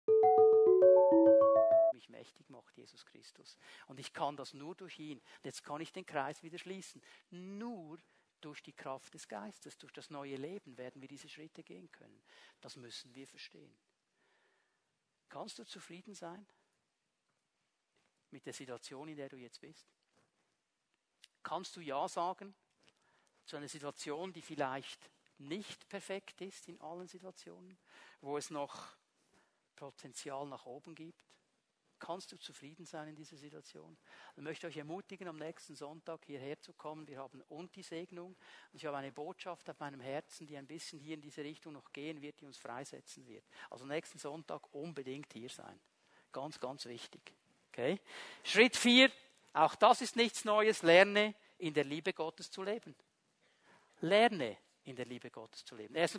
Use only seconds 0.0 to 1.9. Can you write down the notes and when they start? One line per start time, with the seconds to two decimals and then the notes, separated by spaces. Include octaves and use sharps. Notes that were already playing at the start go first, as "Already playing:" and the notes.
0.08 A4
0.23 F#5
0.38 A4
0.53 A4
0.67 F#4
0.82 C#5
0.96 A5
1.12 E4
1.26 C#5
1.41 C#6
1.56 E5
1.71 E5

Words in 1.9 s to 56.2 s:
mich mächtig macht, Jesus Christus. Und ich kann das nur durch ihn. Und jetzt kann ich den Kreis wieder schließen. Nur durch die Kraft des Geistes, durch das neue Leben werden wir diese Schritte gehen können. Das müssen wir verstehen. Kannst du zufrieden sein mit der Situation, in der du jetzt bist? Kannst du Ja sagen zu einer Situation, die vielleicht nicht perfekt ist in allen Situationen, wo es noch Potenzial nach oben gibt? Kannst du zufrieden sein in dieser Situation? Ich möchte euch ermutigen, am nächsten Sonntag hierher zu kommen. Wir haben und die Segnung. Und ich habe eine Botschaft auf meinem Herzen, die ein bisschen hier in diese Richtung noch gehen wird, die uns freisetzen wird. Also nächsten Sonntag unbedingt hier sein. Ganz, ganz wichtig. Okay? Schritt vier. Auch das ist nichts Neues. Lerne in der Liebe Gottes zu leben. Lerne in der Liebe Gottes zu leben. 1.